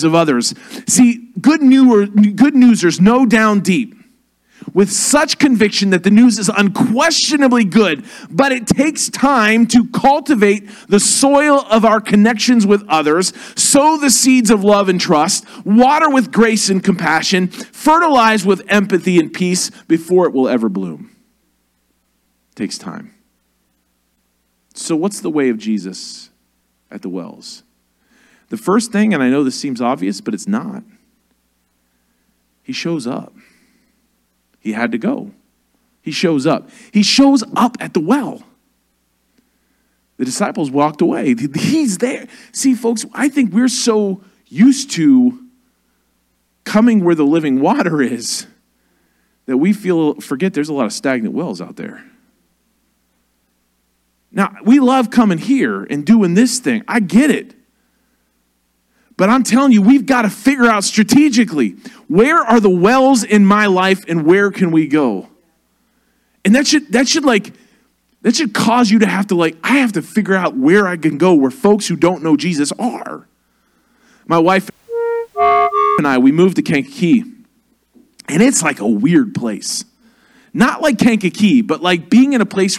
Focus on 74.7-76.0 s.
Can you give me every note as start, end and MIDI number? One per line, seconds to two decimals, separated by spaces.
74.87 75.19 70
75.36 75.64 68
75.36 75.64 77
75.36 75.64 85
75.36 75.64 86
75.70 75.96 68
75.70 75.96 85
75.70 75.96 86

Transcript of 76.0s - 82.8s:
and I we moved to Kankakee. And it's like a weird place. Not like Kankakee, but like being in a place